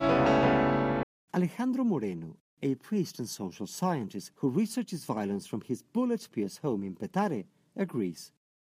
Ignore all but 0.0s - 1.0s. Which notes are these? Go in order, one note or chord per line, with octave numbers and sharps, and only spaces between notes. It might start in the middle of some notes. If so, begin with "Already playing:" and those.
Already playing: G1 C#3 C#4 E4
G3 B3
C#2
A3 C#4
C#3 G3 B3
C#2